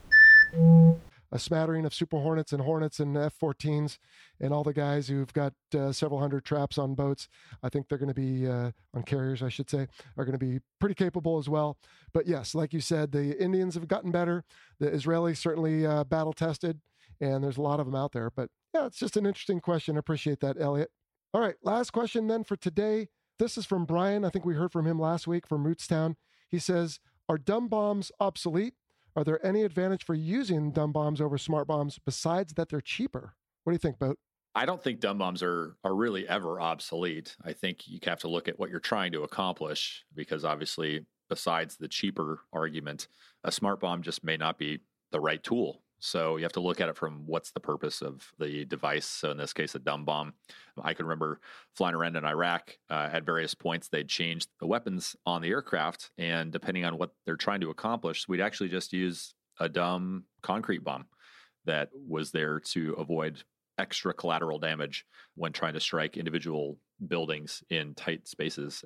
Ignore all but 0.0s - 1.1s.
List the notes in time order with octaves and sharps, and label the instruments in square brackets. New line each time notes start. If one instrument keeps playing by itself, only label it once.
[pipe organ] A6
E3